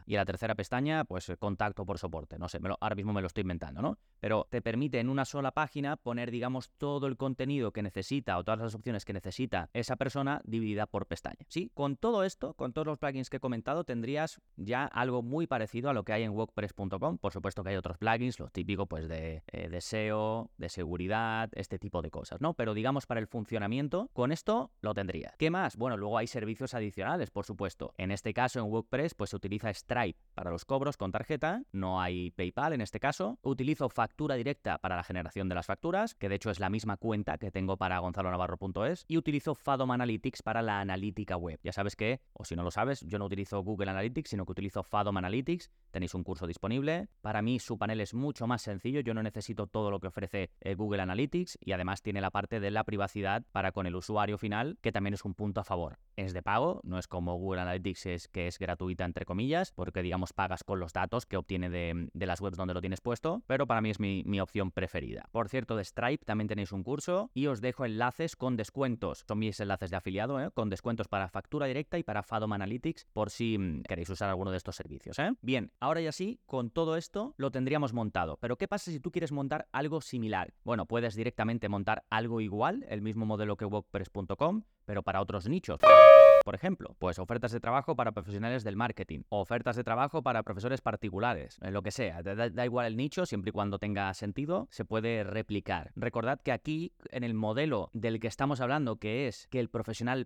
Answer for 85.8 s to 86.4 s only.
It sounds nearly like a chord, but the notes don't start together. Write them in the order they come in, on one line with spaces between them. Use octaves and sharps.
D#5 D6 C#5